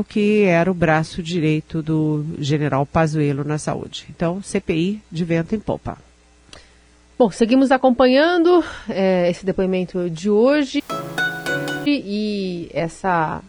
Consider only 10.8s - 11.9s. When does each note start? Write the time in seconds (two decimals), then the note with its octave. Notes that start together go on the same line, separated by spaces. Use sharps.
10.90 C#2 C#3 E3 G#3 C#4 E5
11.18 F#5
11.46 D3 F#3 C#4 E4 B4 F#5
11.68 F#5